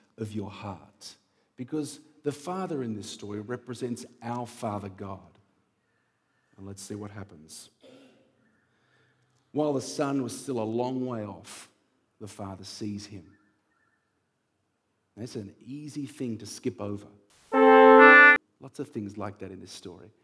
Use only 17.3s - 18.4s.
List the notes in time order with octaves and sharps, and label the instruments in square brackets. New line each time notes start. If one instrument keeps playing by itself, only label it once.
[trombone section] C4 A4
[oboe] D4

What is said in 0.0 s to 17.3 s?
of your heart. Because the Father in this story represents our Father God. And let's see what happens. While the Son was still a long way off, the Father sees him. That's an easy thing to skip over.